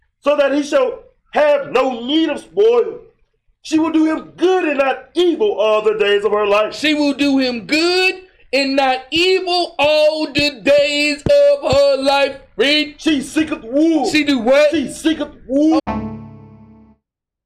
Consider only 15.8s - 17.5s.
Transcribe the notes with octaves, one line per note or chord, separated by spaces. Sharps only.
C#2 G#2 A3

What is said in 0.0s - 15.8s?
so that he shall have no need of spoil. She will do him good and not evil all the days of her life. She will do him good and not evil all the days of her life. Read. She seeketh wool. She do what? She seeketh wool.